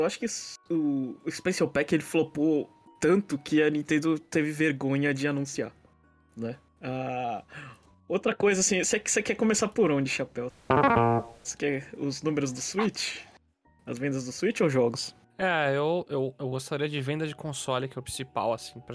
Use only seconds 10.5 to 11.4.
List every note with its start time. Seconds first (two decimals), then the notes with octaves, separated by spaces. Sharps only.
10.70 C3
10.77 D3
10.83 C#4
10.90 A#3
10.96 A#2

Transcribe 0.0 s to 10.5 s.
Eu acho que o, Special Pack ele flopou tanto que a Nintendo teve vergonha de anunciar, né? Ah, outra coisa assim, você, você quer começar por onde, Chapéu?